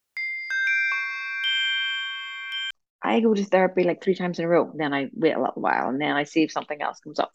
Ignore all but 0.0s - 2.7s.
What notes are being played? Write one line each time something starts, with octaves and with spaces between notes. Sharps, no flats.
C7
G6
D7
C#6
G7
G7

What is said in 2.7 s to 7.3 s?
I go to therapy like three times in a row. Then I wait a little while, and then I see if something else comes up